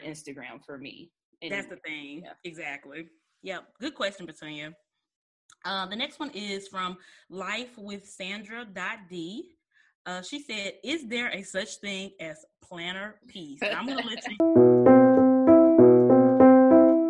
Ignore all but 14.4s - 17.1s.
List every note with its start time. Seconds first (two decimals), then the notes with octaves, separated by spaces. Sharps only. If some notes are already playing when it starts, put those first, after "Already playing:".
Already playing: E4
14.55 B2
14.86 C4
15.17 C4
15.47 E4
15.78 B2
16.10 C4
16.40 C4
16.71 E4